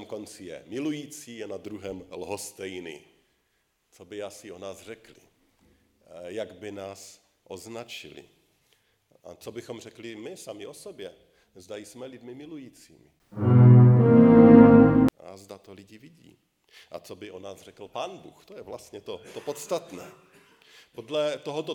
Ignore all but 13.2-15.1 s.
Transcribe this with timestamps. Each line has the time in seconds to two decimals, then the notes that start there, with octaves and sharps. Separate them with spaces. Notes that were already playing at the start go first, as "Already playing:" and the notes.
13.35 G#2 B2
13.96 A1 D#3 A#3 C4